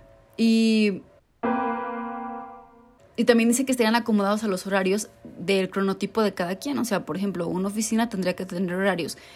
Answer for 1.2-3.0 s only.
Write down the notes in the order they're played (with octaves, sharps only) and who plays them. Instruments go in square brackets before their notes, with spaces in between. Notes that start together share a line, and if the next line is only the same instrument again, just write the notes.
[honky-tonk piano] A#3 C4 B4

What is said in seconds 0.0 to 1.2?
Y,